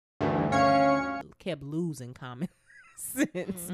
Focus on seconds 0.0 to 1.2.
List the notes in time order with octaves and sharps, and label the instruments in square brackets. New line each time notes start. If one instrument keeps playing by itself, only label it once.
[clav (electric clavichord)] D2 A3 [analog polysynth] G2 D#3 E3
[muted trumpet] C#4 [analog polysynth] C#5 C#7 [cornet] F5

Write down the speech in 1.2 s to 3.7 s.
kept losing common sense mm-hmm.